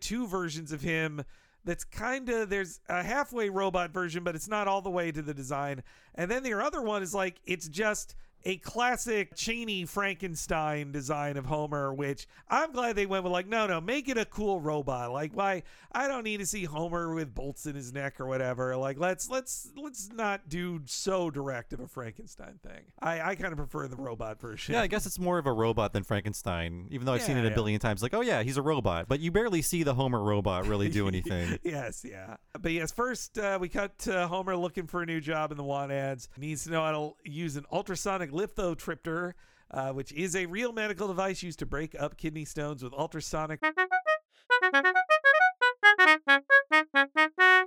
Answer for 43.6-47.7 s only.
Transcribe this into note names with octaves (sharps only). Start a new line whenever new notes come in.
D#4
F#4
F#5
D#5
B4
F#4
C#4
F#4
F#5
D#5
C#5
D#5
F#5
B4
G#4
F#4
D#4
C#4
C#5
D#4
C#4
D#4
F#4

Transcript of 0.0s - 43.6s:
two versions of him. That's kind of there's a halfway robot version, but it's not all the way to the design. And then the other one is like it's just a classic Chaney Frankenstein design of Homer, which I'm glad they went with like, no, no, make it a cool robot. Like, why? I don't need to see Homer with bolts in his neck or whatever. Like, let's let's let's not do so direct of a Frankenstein thing. I I kind of prefer the robot version. Yeah, I guess it's more of a robot than Frankenstein, even though I've seen it a yeah. billion times. Like, oh yeah, he's a robot, but you barely see the Homer robot really do anything. yes, yeah. But yes, first uh, we cut to Homer looking for a new job in the want ads. Needs to know how to use an ultrasonic lithotripter, uh, which is a real medical device used to break up kidney stones with ultrasonic